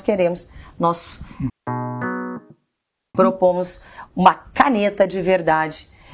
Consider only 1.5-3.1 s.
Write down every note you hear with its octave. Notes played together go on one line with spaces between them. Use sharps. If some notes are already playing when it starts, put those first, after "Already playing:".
B2 D#4 G#4
F#3 B3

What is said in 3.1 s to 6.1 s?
propomos uma caneta de verdade